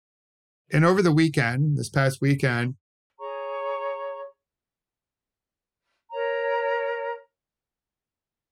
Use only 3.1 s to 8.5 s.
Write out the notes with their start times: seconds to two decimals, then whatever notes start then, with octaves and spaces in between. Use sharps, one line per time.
3.19 G#4 C#5 A#5 C#6
6.11 A#4 C#5 A#5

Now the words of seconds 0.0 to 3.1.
And over the weekend, this past weekend,